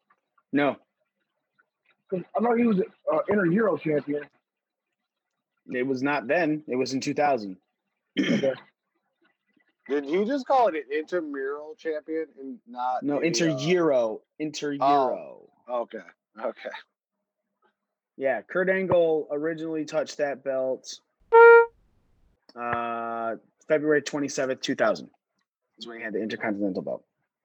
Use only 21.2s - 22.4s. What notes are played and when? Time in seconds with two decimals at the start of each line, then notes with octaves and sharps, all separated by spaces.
21.33 A#4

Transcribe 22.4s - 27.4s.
uh, February 27th, 2000. Is when he had the Intercontinental belt.